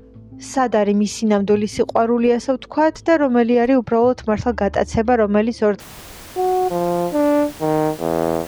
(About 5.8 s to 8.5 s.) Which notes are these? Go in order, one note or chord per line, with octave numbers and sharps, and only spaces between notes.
F#4
F3
D4
D#3
E2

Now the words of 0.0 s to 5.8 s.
სად არის მისი ნამდვილი სიყვარული ასე ვთქვათ და რომელი არის უბრალოდ მართლა გატაცება რომელიც ორ